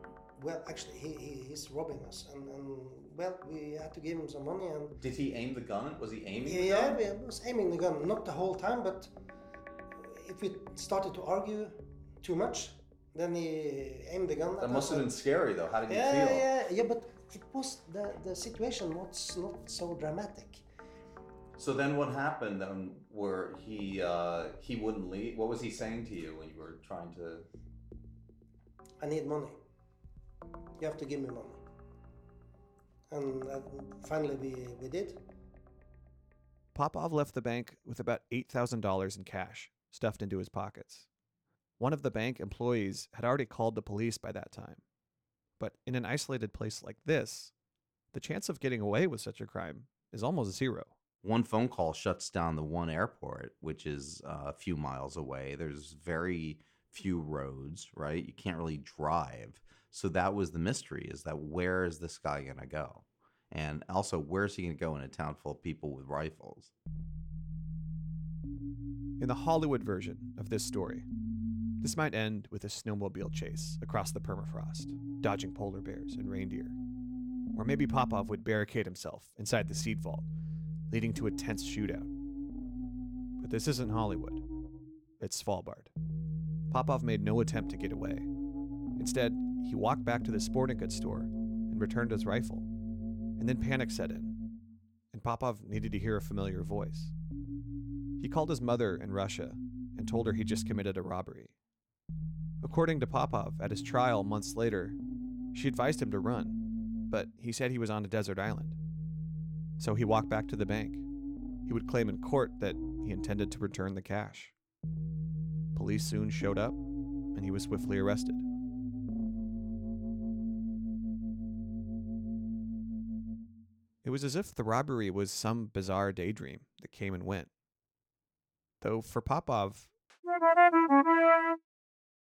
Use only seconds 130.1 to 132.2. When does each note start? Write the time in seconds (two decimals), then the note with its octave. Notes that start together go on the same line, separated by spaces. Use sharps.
130.24 F4
130.40 E4
130.56 F4
130.73 E4
130.88 C#4
131.04 E4